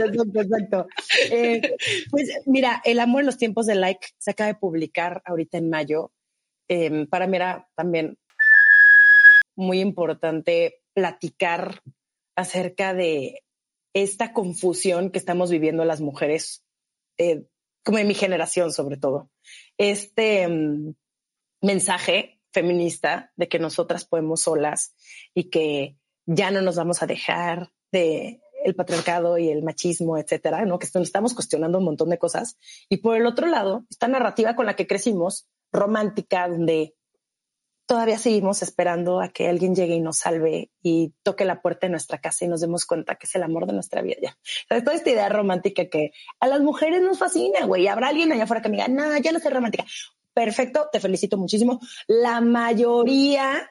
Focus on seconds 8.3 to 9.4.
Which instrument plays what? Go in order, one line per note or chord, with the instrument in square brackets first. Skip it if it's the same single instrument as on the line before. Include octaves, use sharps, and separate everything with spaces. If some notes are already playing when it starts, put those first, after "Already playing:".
[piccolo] A6
G#6
G#6